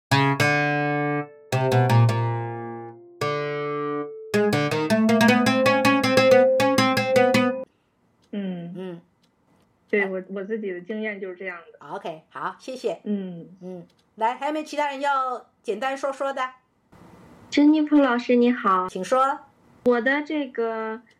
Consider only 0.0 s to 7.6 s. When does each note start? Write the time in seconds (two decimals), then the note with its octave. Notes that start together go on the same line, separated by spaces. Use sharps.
0.11 C#3
0.40 D3
1.52 C3
1.72 B2
1.90 A#2
2.09 A#2
3.21 D3
4.34 G#3
4.53 D3
4.71 D#3
4.90 A3
5.09 A#3
5.21 A#3
5.28 B3
5.46 C4
5.66 C#4
5.85 C#4
6.04 C4
6.17 C4
6.31 B3
6.60 C#4
6.78 C4
6.97 C4
7.16 B3
7.34 B3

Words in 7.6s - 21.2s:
嗯嗯。对我我自己的经验就是这样的。OK，好，谢谢。嗯嗯，来，还有没有其他人要简单说说的？珍妮普老师你好，请说。我的这个